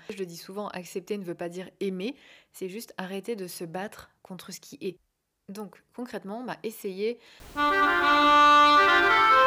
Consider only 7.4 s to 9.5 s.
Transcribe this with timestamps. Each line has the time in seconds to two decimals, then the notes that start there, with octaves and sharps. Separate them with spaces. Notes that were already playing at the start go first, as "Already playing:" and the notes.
7.57 D4
7.71 G4
7.82 D4
7.87 F4
8.01 D4
8.78 G4
8.88 F4
9.01 G4
9.10 A4
9.31 C5